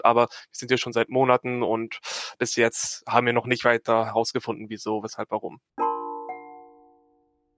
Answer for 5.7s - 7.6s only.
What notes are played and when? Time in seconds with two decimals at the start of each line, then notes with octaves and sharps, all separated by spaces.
5.78 D4 F4 A#4 A5 B5 C6
6.29 F#5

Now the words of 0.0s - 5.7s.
Aber wir sind hier schon seit Monaten und bis jetzt haben wir noch nicht weiter herausgefunden, wieso, weshalb, warum.